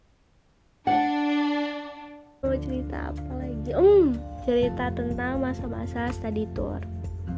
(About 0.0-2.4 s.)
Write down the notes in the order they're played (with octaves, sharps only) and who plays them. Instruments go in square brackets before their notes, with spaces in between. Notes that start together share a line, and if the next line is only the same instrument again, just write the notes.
[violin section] D4 [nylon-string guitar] F#5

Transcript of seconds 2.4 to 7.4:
Mau cerita apa lagi? Um cerita tentang masa-masa study tour.